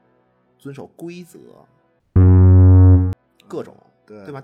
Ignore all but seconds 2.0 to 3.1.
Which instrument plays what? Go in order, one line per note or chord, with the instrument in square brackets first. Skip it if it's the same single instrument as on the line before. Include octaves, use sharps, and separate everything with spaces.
[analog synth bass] F#2